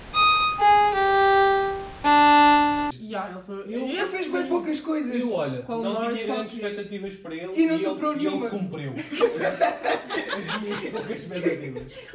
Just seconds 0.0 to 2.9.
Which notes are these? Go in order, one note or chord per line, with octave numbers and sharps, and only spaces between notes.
D#6
G#4
G4
D4